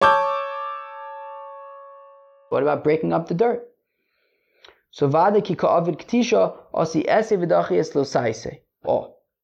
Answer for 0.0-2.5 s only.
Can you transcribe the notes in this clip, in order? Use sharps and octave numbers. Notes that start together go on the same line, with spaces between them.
C#5 A5 D6 E6 G6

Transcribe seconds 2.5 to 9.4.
What about breaking up the dirt? So Vada ki ka'avid Ketisha, osi ese v'dachi lo saise. Oh.